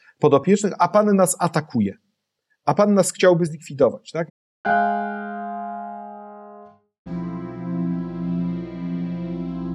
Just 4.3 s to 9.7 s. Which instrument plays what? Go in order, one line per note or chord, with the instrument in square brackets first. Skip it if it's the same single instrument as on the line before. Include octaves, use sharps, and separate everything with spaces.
[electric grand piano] G#3 F5 G5 G#5 F#6
[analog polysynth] B1 F3 C4 E4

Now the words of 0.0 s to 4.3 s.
podopiecznych, a pan nas atakuje. a pan nas chciałby zlikwidować, tak?